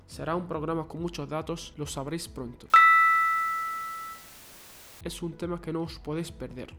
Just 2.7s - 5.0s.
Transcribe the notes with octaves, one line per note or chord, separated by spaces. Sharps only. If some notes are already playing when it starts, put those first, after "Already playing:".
E6 B6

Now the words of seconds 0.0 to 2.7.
Será un programa con muchos datos, lo sabréis pronto.